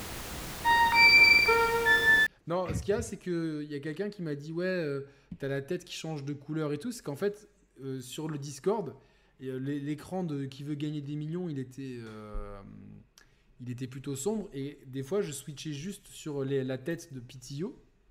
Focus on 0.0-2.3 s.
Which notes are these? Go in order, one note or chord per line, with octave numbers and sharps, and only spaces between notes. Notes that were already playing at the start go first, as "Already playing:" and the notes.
A#5
D7
A#4
A6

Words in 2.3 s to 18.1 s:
Non, ce qu'il y a, c'est qu'il y a quelqu'un qui m'a dit Ouais, euh, t'as la tête qui change de couleur et tout. C'est qu'en fait, euh, sur le Discord, euh, l'écran de qui veut gagner des millions, il était, euh, il était plutôt sombre. Et des fois, je switchais juste sur les- la tête de Pitillo,